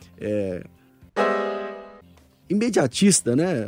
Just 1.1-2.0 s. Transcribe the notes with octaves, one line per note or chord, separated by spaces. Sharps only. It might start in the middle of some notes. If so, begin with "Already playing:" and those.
G3 G#3 B3 G#4 C5 E5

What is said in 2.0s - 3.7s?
imediatista, né?